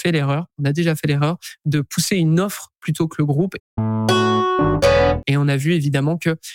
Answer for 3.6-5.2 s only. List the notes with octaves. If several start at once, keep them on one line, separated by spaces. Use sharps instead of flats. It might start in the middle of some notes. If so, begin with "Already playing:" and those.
A2
F#4
G1 D#3 D4
E1 D3 B3 C#4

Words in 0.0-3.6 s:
fait l'erreur, on a déjà fait l'erreur de pousser une offre plutôt que le groupe